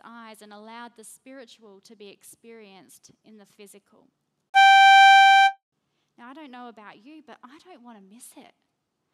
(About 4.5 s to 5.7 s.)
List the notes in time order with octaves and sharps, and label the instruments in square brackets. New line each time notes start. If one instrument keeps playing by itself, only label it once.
[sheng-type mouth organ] G5